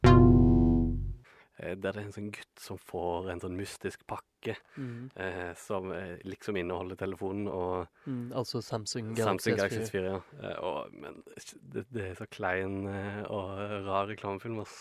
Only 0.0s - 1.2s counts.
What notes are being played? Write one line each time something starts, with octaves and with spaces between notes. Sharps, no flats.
F#1 E2 B2 F4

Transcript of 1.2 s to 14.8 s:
der det er en sånn gutt som får en sånn mystisk pakke Mm. eh, som eh, liksom inneholder telefonen og Mm, altså Samsung Galaxy, Samsung Galaxy S4. S4. Ja. Eh, og, men det, det er så klein eh, og rar reklamefilm, ass.